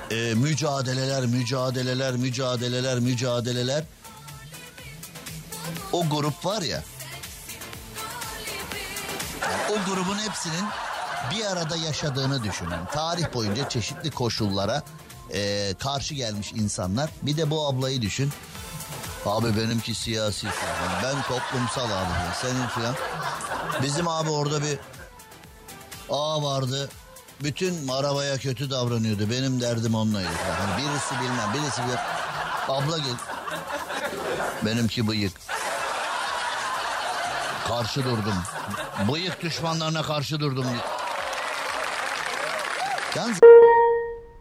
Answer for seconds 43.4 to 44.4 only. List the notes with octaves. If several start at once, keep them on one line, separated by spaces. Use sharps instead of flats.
A#4
A#4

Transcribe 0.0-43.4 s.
e, mücadeleler, mücadeleler, mücadeleler, mücadeleler. O grup var ya. O grubun hepsinin bir arada yaşadığını düşünün. Tarih boyunca çeşitli koşullara e, karşı gelmiş insanlar. Bir de bu ablayı düşün. Abi benimki siyasi falan. Ben toplumsal abi. Senin filan. Bizim abi orada bir A vardı. Bütün arabaya kötü davranıyordu. Benim derdim onunlaydı. Yani birisi bilmem, birisi bir abla gel. Benimki bıyık. Karşı durdum. Bıyık düşmanlarına karşı durdum. Yalnız